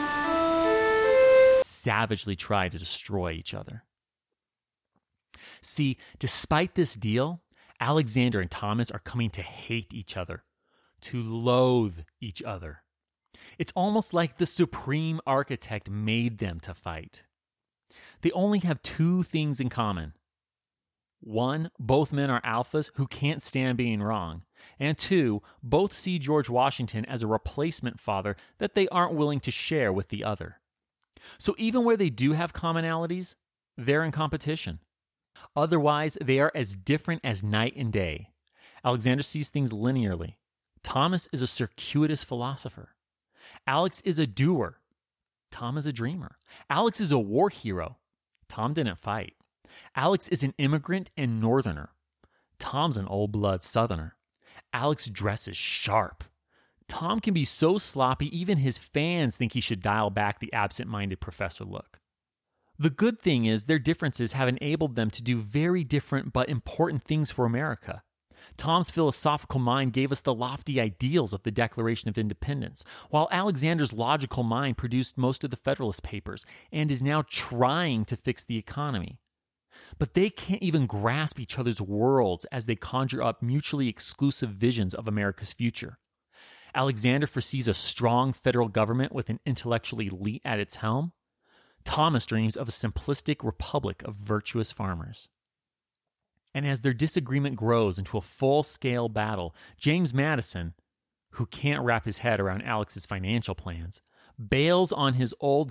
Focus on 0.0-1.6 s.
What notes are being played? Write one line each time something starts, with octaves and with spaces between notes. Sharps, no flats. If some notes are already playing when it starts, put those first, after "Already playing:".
Already playing: D4
E4
A4
C5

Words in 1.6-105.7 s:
savagely try to destroy each other. See, despite this deal, Alexander and Thomas are coming to hate each other, to loathe each other. It's almost like the supreme architect made them to fight. They only have two things in common. One, both men are alphas who can't stand being wrong. And two, both see George Washington as a replacement father that they aren't willing to share with the other. So even where they do have commonalities, they're in competition. Otherwise, they are as different as night and day. Alexander sees things linearly. Thomas is a circuitous philosopher. Alex is a doer. Tom is a dreamer. Alex is a war hero. Tom didn't fight. Alex is an immigrant and northerner. Tom's an old blood southerner. Alex dresses sharp. Tom can be so sloppy, even his fans think he should dial back the absent minded professor look. The good thing is, their differences have enabled them to do very different but important things for America. Tom's philosophical mind gave us the lofty ideals of the Declaration of Independence, while Alexander's logical mind produced most of the Federalist Papers and is now trying to fix the economy. But they can't even grasp each other's worlds as they conjure up mutually exclusive visions of America's future. Alexander foresees a strong federal government with an intellectual elite at its helm. Thomas dreams of a simplistic republic of virtuous farmers. And as their disagreement grows into a full scale battle, James Madison, who can't wrap his head around Alex's financial plans, bails on his old